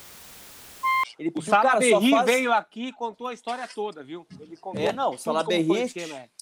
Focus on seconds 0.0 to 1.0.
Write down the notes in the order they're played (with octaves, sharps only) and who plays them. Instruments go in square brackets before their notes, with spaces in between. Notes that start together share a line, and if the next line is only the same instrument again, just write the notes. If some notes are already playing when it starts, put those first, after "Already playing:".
[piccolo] C6